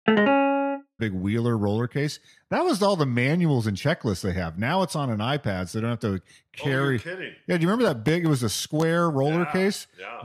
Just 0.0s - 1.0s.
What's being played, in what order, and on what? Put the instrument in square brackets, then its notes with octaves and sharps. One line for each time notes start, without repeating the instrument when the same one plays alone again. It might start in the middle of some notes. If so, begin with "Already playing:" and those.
[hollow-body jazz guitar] A3
G#3
C#4